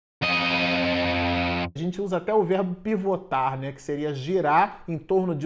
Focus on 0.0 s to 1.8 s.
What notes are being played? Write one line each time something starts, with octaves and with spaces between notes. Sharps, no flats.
F2 D#5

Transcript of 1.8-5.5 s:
gente usa até o verbo pivotar, né? Que seria girar em torno de